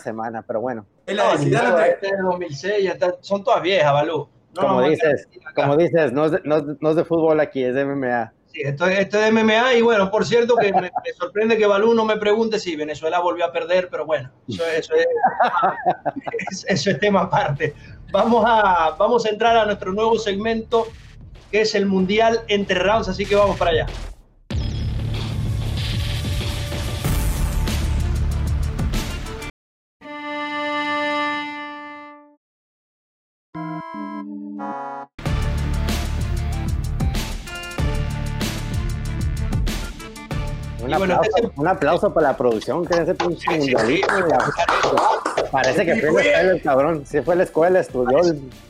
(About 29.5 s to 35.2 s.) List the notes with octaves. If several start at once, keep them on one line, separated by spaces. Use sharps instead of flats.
D4 D5
E3 D#4 E4 F5 C6
G#3 D4
C#3 B3 C#4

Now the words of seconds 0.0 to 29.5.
semana, pero bueno. Es la de este es 2006, ya está, son todas viejas, Balú. No, como dices, como dices, no es, de, no, no es de fútbol aquí, es de MMA. Sí, esto, esto es MMA y bueno, por cierto que me, me, sorprende que Balú no me pregunte si Venezuela volvió a perder, pero bueno, eso, eso, es, eso es tema aparte. Vamos a, vamos a entrar a nuestro nuevo segmento que es el Mundial entre rounds, así que vamos para allá.